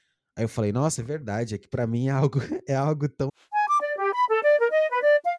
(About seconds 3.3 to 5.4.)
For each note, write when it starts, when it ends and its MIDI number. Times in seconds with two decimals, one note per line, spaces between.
3.53 3.67 80
3.68 3.79 86
3.81 3.95 74
3.98 4.10 67
4.12 4.23 83
4.29 4.39 69
4.42 4.59 74
4.59 4.68 70
4.71 4.89 75
4.90 5.02 71
5.03 5.15 74
5.23 5.31 77